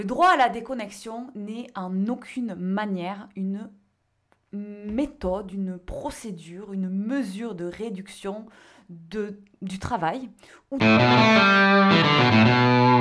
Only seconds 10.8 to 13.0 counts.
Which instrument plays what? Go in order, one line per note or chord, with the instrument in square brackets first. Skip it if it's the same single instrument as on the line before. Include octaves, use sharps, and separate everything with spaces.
[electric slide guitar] A2
B2
B3
A3
G3
E3
D3
B2
A2
B2